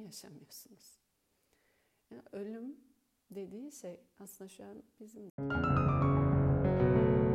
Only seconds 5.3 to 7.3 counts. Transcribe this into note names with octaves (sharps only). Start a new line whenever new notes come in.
C#3
E2 F6
E6
F#1
D#6
F#1 D6
C#3 C#6
E2
F#1
F#1
F#3
B2
A3